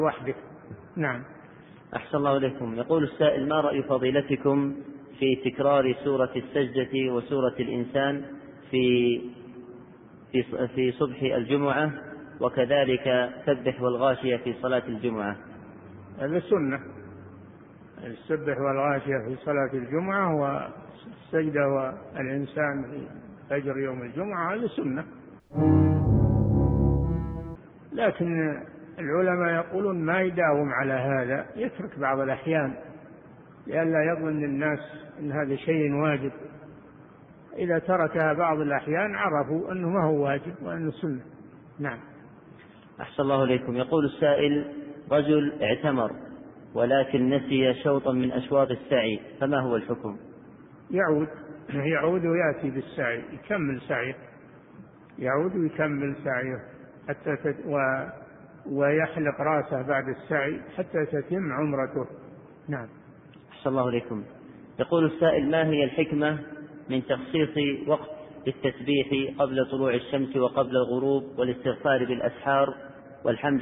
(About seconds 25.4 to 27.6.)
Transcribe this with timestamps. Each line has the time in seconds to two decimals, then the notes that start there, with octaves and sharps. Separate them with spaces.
25.55 F#2 D3 D#3
26.02 G#1 C#2 A2
26.46 G#1 C#2 F#2
27.02 E3